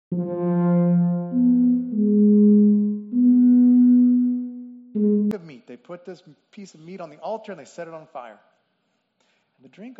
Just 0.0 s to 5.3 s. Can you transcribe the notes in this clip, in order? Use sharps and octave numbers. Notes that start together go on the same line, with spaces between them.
F3
B3
G#3
B3
G#3